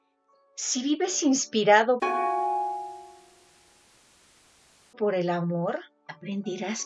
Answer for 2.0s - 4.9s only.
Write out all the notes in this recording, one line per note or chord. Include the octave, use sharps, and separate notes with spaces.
F4 F#4 G#5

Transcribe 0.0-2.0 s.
Si vives inspirado